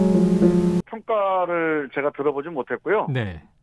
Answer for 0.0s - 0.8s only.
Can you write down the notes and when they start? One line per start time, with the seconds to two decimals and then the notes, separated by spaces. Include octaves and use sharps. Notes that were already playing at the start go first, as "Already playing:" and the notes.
Already playing: F#3 G#3
0.14 F3
0.42 F3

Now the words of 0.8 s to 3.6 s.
평가를 제가 들어보진 못했고요. 네.